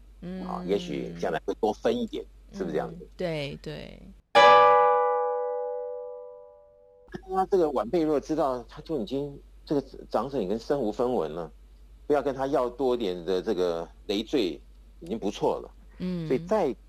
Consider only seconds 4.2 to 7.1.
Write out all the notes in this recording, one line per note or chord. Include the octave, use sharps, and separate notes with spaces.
B4 D5 G#5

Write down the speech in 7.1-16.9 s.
那这个晚辈如果知道，他就已经这个长者已经身无分文了，不要跟他要多点的这个累赘，已经不错了。嗯，所以再